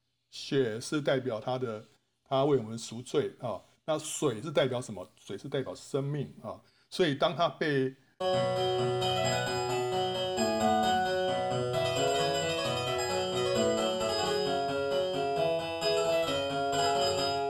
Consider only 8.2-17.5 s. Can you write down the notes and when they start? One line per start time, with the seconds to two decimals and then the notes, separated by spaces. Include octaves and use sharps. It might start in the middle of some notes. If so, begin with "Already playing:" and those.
Already playing: F#3 C#5
8.33 B2
8.56 F#3
8.79 B2
9.01 F#3 D#5
9.16 E5
9.24 B2 G#5
9.32 F#5
9.46 B2 G#5
9.69 B2 A5
9.92 F#3
10.15 F#3
10.37 A2 G#5
10.60 A2 F#5
10.83 F#3 F#5
11.05 F#3
11.28 B2
11.51 B2
11.73 E3 E5
11.85 D#5
11.96 C#3 B4
12.07 B4
12.14 D#5
12.19 E3 C#5
12.34 B4
12.41 E3
12.49 D#5
12.58 C#5
12.64 B2 D#5
12.76 D#5
12.87 B2 E5
12.99 G#5
13.09 F#3 A4
13.32 B2 D#5
13.46 C#5
13.55 A2 B4
13.77 F#3 A4
14.00 A2 A4
14.09 G#4
14.18 F#4
14.23 F#3 G#4
14.46 C#3
14.68 C#3
14.91 F#3
15.14 C#3
15.36 E3
15.59 E3
15.81 E3 G#4
15.97 A4
16.04 E3
16.12 E5
16.23 E5
16.27 C#3 D#5
16.50 C#3
16.73 C#3 B4
16.78 G#4
16.84 A4
16.95 F#3
17.01 G#4
17.06 A4
17.17 C#3 G#4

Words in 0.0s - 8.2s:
血是代表他的，他为我们赎罪啊。那水是代表什么？水是代表生命啊！所以当他被